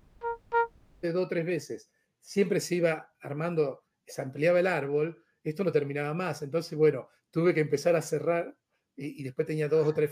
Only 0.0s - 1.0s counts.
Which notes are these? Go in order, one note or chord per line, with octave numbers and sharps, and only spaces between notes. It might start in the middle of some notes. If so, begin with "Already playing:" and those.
A#4
A#4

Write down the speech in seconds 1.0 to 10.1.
de dos o tres veces siempre se iba armando, se ampliaba el árbol, esto no terminaba más. Entonces, bueno, tuve que empezar a cerrar y, después tenía dos o tres